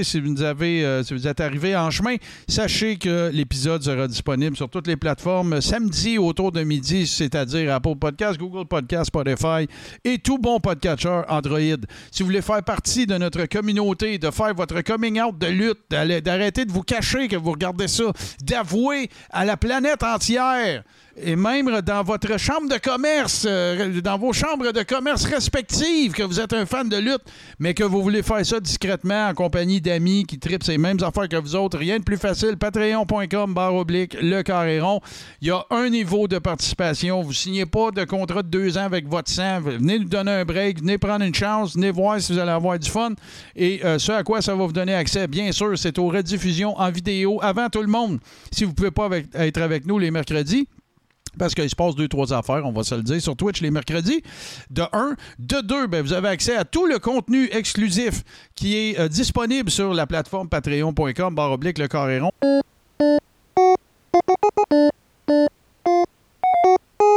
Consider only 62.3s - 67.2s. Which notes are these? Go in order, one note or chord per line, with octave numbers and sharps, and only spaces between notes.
C#4 C#5
D4 D5
F#4 F#5
F4 F5
F#4 F#5
G#4 G#5
G#4 G#5
D4 D5
D4 D5
F4 F5
F#5
F5
F#4 F#5
G#4 G#5